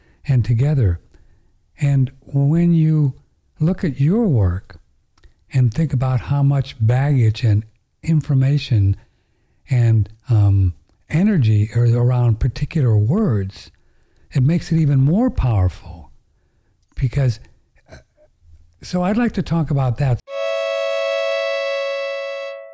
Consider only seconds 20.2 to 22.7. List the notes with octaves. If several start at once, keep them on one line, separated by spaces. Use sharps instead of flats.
C#5 E5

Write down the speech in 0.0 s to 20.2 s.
and together. And when you look at your work and think about how much baggage and information and um, energy are around particular words, it makes it even more powerful. Because, uh, so I'd like to talk about that.